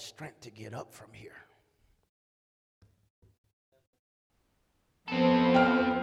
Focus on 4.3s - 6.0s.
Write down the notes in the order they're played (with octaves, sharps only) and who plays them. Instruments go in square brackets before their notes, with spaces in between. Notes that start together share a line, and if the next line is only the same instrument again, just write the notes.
[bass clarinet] F3 [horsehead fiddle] B3 C5 [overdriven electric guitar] C4 A4
[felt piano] G5 F6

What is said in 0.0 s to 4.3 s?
strength to get up from here.